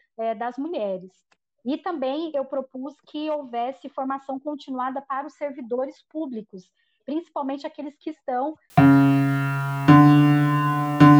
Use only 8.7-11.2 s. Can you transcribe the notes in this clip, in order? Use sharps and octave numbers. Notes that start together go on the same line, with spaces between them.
C#3
D3
D3